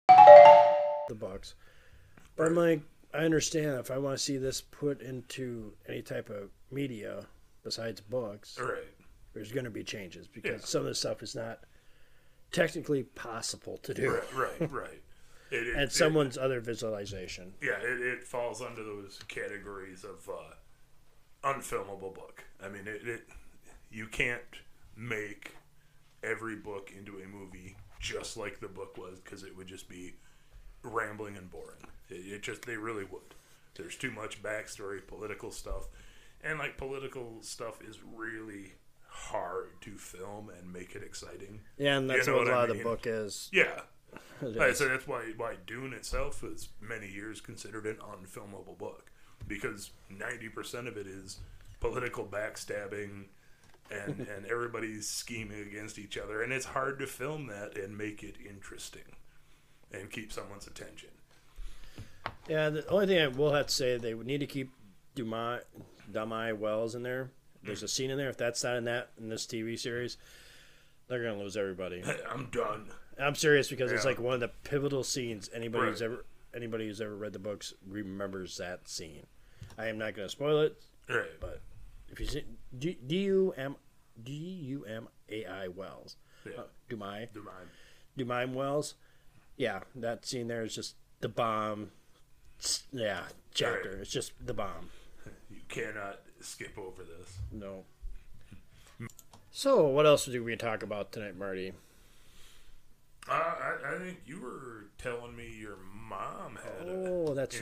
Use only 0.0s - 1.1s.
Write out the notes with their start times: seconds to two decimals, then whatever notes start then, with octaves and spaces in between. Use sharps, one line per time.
0.09 F#5
0.18 G#5
0.27 D5
0.36 F5
0.45 A5